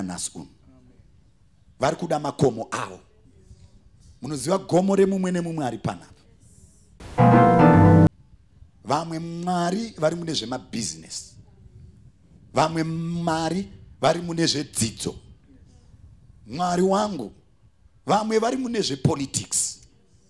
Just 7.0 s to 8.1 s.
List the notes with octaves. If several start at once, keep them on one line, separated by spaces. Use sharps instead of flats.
B2 F3 G3 G#3 A#3 C4
A#3 B3 E4 F4 G4
E3 B3 D4 D#4 A4 D5
G2
B3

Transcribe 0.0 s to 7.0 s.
nhasi uno vari kuda makomo avo. Munoziva gomo remumwe nemumwe ari panapa.